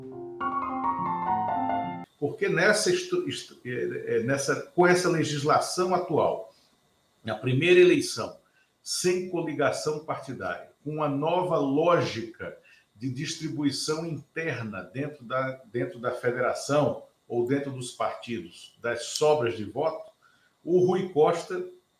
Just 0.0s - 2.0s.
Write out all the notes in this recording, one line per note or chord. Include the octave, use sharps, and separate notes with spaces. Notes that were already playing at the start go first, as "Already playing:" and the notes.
Already playing: C3
F4
C4 C#6 F6
C#6
C6 D#6
C4
A#5 C#6
F3
A5 C6
C6
A2 F#5 A#5
F5 A5
C4
F5 A5
F3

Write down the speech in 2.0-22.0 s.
Porque nessa, é, é, nessa, com essa legislação atual, na primeira eleição, sem coligação partidária, com uma nova lógica de distribuição interna dentro da, dentro da federação ou dentro dos partidos, das sobras de voto, o Rui Costa